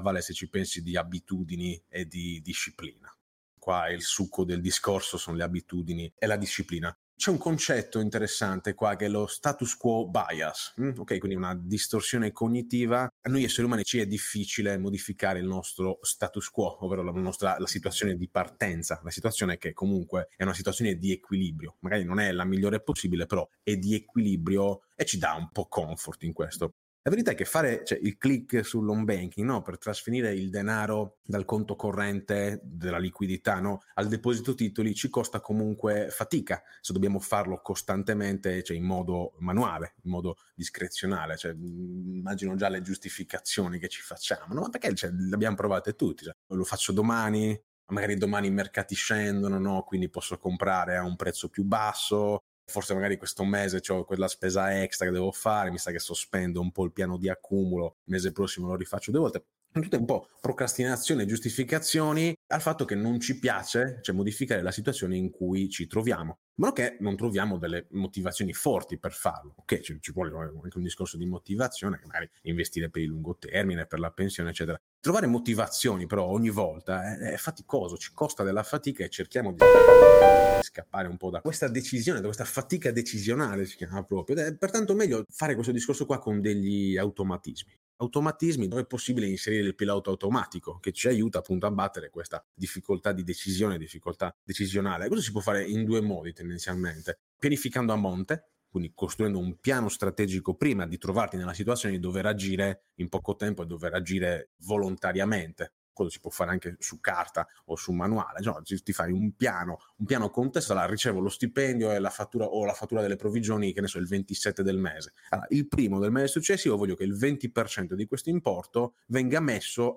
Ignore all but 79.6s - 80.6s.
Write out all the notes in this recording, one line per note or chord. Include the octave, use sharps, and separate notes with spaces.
B4
A#4
B4
D5
G5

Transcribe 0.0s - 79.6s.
Vale, se ci pensi di abitudini e di disciplina. Qua il succo del discorso sono le abitudini e la disciplina. C'è un concetto interessante qua che è lo status quo bias, mm? ok? Quindi una distorsione cognitiva. A noi esseri umani ci è difficile modificare il nostro status quo, ovvero la nostra la situazione di partenza, la situazione che comunque è una situazione di equilibrio. Magari non è la migliore possibile, però è di equilibrio e ci dà un po' comfort in questo. La verità è che fare cioè, il click sull'home banking no, per trasferire il denaro dal conto corrente della liquidità no, al deposito titoli ci costa comunque fatica se dobbiamo farlo costantemente cioè, in modo manuale, in modo discrezionale. Cioè, immagino già le giustificazioni che ci facciamo, no? perché cioè, le abbiamo provate tutti. Cioè, lo faccio domani, magari domani i mercati scendono, no? quindi posso comprare a un prezzo più basso, forse magari questo mese ho quella spesa extra che devo fare, mi sa che sospendo un po' il piano di accumulo, il mese prossimo lo rifaccio due volte. Tutte un po' procrastinazione e giustificazioni al fatto che non ci piace, cioè modificare la situazione in cui ci troviamo. Ma che non troviamo delle motivazioni forti per farlo. Ok, ci, ci vuole anche un discorso di motivazione, magari investire per il lungo termine, per la pensione, eccetera. Trovare motivazioni però ogni volta è, è, faticoso, ci costa della fatica e cerchiamo di